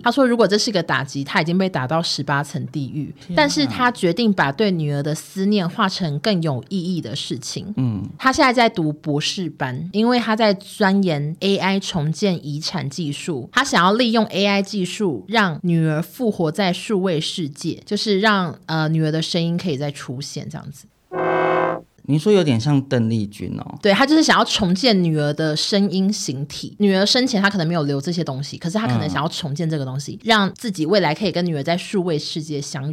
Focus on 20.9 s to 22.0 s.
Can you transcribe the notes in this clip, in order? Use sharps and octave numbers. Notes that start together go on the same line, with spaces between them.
A#1 E3 F#4 C5